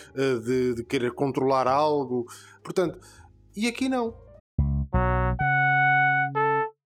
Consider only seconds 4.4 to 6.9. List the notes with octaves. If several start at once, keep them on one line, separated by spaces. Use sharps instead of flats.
C#2
B1 F#3
C#3 F#5
A4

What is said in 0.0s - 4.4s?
eh, de, de, querer controlar algo. Portanto, e aqui não.